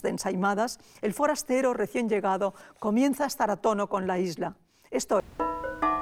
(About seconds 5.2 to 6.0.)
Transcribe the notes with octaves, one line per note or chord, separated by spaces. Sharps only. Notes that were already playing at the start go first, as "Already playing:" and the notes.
D#4 B4 E5 B5
C5
D#4 E5 F#5 A5 C6 D6